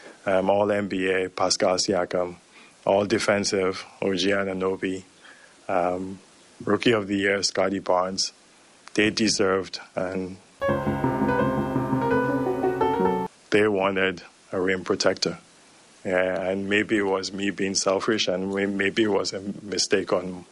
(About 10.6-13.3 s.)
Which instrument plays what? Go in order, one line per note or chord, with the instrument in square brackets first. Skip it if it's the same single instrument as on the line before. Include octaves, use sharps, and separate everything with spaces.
[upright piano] C#5
[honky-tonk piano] C#2 [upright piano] C5
[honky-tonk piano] C#2
C3
C#2
[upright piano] B4
[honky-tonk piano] C#2 [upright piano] C5
[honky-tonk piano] C#2
C3
C3
[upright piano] A#4
[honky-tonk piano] A3 [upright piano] B4
[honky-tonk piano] C#4
F#4
F#4
[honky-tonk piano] F#4 [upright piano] A4
[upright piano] A#4
[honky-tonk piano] F#3
[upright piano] A4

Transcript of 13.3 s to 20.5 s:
they wanted a rim protector. Yeah, and maybe it was me being selfish, and maybe it was a mistake on